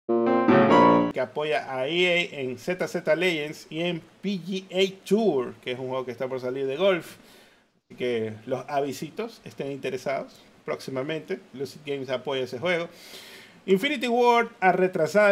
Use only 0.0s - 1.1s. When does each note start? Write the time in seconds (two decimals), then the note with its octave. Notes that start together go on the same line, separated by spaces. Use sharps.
0.09 A#2
0.26 C4
0.48 A2 C#3 F#3
0.69 A#1 A#4 C#5 B5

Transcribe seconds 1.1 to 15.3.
que apoya a EA en ZZ Legends y en PGA Tour, que es un juego que está por salir de golf. Que los avisitos estén interesados próximamente. Lucid Games apoya ese juego. Infinity Ward ha retrasado